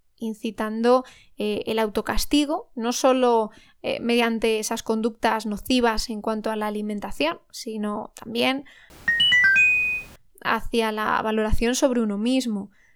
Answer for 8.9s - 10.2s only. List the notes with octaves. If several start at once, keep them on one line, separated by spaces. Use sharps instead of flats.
A#6
F#7
B6
G6
D#7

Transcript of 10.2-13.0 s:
hacia la valoración sobre uno mismo,